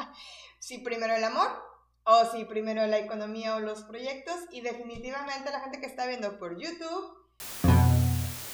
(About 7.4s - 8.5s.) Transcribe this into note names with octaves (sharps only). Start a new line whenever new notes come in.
F2 B2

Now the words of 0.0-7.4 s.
si primero el amor o si primero la economía o los proyectos. Y definitivamente la gente que está viendo por YouTube,